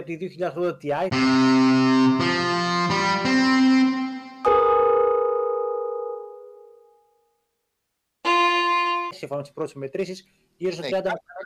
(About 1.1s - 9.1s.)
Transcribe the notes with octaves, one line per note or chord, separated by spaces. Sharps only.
C3
F3
G3
C4
G#4 A#4 B4 G#5 D#6
F4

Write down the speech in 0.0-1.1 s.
από τη 2080 Ti,